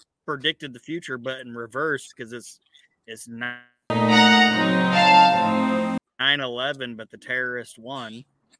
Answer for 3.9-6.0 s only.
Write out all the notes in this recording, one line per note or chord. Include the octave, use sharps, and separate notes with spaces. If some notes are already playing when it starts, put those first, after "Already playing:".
Already playing: A#2 A3 D#4
F#5 A#5
C#3 F#3 C4 D#4
F5 A5
A2 F3 C4 D#4